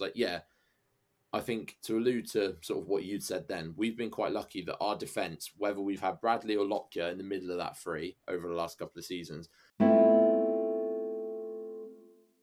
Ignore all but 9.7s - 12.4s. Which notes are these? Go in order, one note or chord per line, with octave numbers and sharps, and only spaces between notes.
A3 B3 C4 E4 F4 A4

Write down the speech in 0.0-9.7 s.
Like, yeah, I think to allude to sort of what you'd said then, we've been quite lucky that our defence, whether we've had Bradley or Lockyer in the middle of that three over the last couple of seasons,